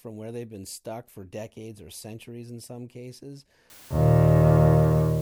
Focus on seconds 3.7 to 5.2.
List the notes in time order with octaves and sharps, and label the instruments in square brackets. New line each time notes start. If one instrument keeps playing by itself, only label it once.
[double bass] D#2 A#2